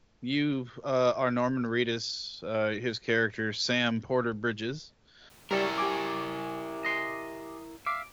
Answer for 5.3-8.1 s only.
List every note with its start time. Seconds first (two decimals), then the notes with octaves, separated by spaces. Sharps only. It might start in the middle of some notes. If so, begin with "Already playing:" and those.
5.51 F#3 G3 C#4 E4 G4 A4 A#4 D5
5.78 G4 G#5 D6
6.85 D#5 C6
7.86 E5 F5 D6